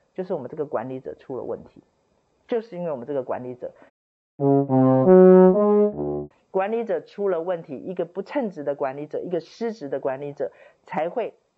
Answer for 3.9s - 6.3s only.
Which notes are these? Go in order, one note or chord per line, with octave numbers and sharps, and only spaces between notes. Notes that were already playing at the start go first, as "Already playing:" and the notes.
C#3
C3
F#3
G#3
D2